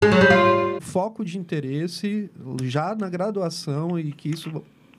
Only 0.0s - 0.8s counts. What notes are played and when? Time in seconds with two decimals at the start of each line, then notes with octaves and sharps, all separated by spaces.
0.02 G#3
0.12 F#3
0.21 G3
0.30 F4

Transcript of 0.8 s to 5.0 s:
foco de interesse já na graduação e que isso